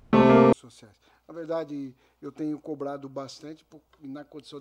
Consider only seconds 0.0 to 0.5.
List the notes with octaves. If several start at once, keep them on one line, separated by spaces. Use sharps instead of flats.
C3 A3
A#3